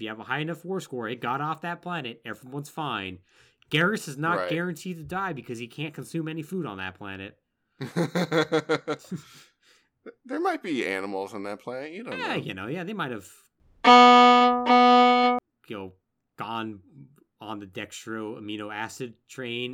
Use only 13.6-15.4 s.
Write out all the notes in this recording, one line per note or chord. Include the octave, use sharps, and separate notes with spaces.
B3
B3